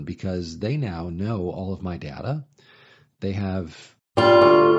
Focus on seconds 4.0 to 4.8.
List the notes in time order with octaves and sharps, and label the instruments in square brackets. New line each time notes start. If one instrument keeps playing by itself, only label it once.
[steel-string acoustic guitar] G3 F4
D2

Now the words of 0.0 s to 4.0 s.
because they now know all of my data. They have